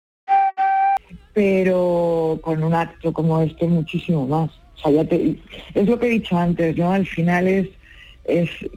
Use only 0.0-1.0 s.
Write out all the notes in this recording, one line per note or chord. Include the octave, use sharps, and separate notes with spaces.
G5
G5